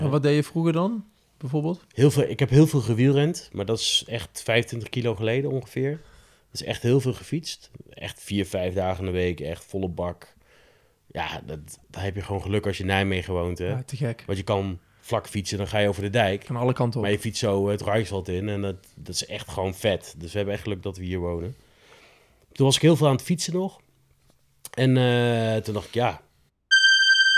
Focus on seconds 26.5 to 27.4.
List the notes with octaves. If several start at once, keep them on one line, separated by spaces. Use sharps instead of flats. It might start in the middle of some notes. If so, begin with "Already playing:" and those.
G6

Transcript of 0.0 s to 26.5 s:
en wat deed je vroeger dan? Bijvoorbeeld? Heel veel, ik heb heel veel gewielrend, maar dat is echt 25 kilo geleden ongeveer. Dat is echt heel veel gefietst. Echt vier, vijf dagen in de week, echt volle bak. Ja, dat, daar heb je gewoon geluk als je Nijmegen woont. Hè? Ja, te gek. Want je kan vlak fietsen, dan ga je over de dijk. Van alle kanten op. Maar je fietst zo het Rijkswald in en dat, dat is echt gewoon vet. Dus we hebben echt geluk dat we hier wonen. Toen was ik heel veel aan het fietsen nog. En eh, toen dacht ik, ja,